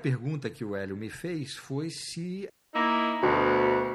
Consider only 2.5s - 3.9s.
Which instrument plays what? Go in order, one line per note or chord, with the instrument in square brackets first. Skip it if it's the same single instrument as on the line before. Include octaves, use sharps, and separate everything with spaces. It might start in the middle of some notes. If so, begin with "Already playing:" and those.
[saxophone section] A#3 D#4 E4
[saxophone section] D2 B2 [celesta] F#4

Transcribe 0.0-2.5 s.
pergunta que o Hélio me fez foi se